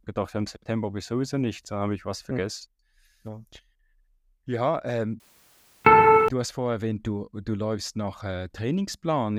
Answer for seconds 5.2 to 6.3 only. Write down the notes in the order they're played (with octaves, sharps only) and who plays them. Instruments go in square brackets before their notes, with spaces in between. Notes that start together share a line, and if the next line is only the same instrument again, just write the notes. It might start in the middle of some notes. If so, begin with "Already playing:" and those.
[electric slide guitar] A4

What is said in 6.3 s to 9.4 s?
du hast vorher erwähnt, du, du läufst nach äh, Trainingsplan.